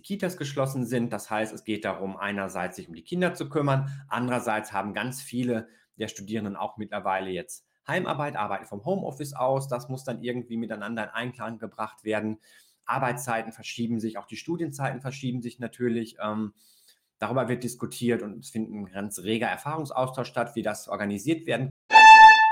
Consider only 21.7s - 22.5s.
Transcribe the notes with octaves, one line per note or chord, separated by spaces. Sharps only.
A5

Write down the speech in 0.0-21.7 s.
Kitas geschlossen sind. Das heißt, es geht darum, einerseits sich um die Kinder zu kümmern, andererseits haben ganz viele der Studierenden auch mittlerweile jetzt Heimarbeit, arbeiten vom Homeoffice aus. Das muss dann irgendwie miteinander in Einklang gebracht werden. Arbeitszeiten verschieben sich, auch die Studienzeiten verschieben sich natürlich. Ähm, Darüber wird diskutiert und es findet ein ganz reger Erfahrungsaustausch statt, wie das organisiert werden